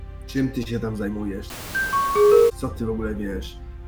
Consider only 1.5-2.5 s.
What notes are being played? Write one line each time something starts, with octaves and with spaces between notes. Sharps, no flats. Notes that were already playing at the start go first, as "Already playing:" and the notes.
G6
C#6
G#4
A#4